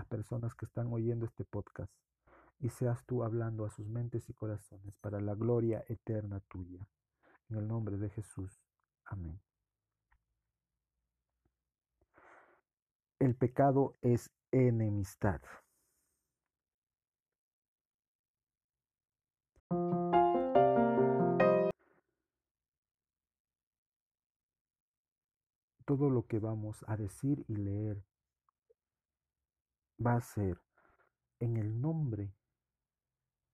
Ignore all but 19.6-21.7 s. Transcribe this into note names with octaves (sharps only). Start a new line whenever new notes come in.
F3
F3
F4 F5 G#5
C4
C3 D5 F5
A#3
C3
F3
G3 C5 D#5